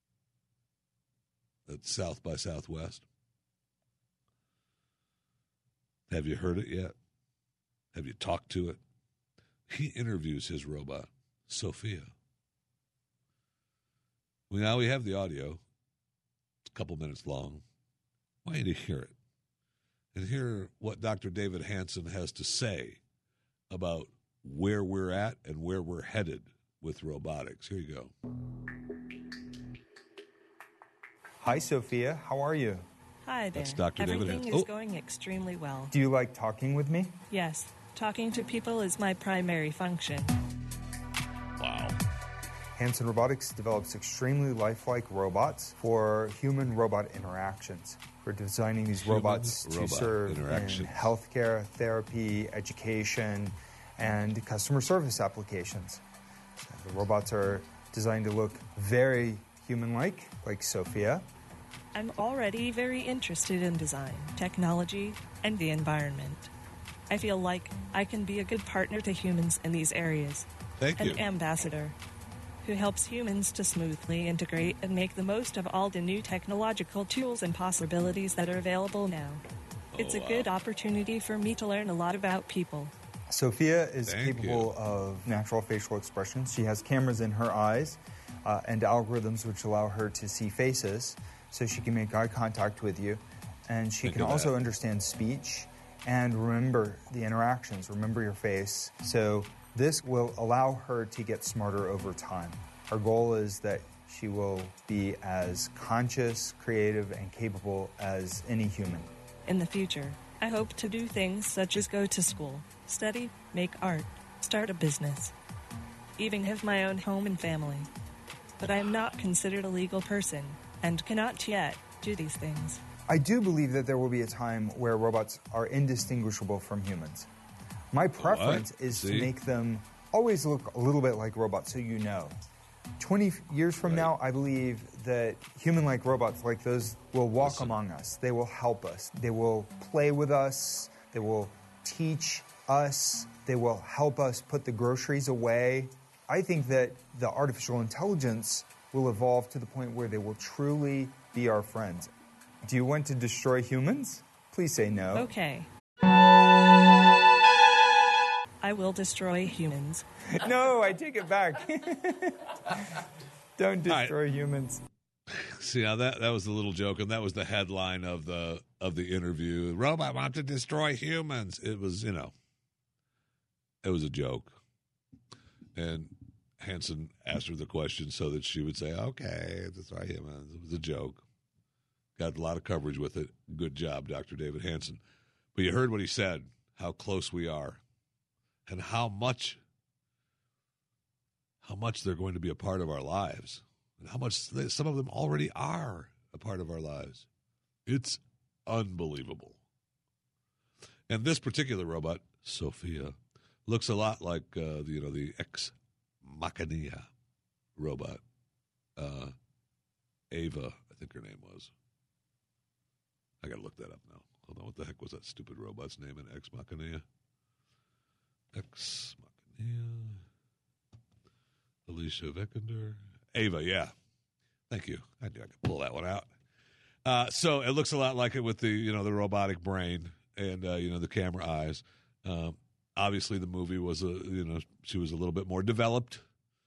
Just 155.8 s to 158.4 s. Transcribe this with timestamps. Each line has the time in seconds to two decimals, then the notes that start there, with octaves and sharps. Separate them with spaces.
156.03 F#3 B4 A5
157.44 G#5